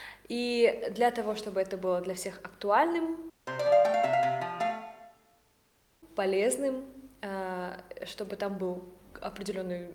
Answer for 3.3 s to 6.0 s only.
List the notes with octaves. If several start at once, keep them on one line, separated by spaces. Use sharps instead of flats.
C3 C5
D5
F3
F5
A3 G5
F5
C3 E5
F5
C3
F3
A3 F5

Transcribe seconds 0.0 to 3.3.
И для того, чтобы это было для всех актуальным,